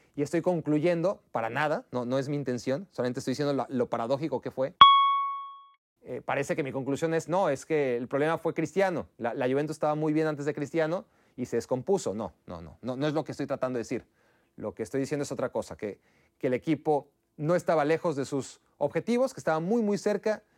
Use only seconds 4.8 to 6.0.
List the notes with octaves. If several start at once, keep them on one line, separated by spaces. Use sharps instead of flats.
C#6